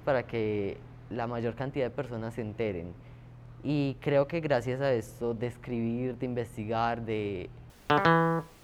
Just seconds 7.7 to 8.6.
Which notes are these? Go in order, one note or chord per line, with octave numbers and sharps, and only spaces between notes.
D3
G3
E3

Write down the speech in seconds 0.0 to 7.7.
para que la mayor cantidad de personas se enteren. Y creo que gracias a esto de escribir, de investigar, de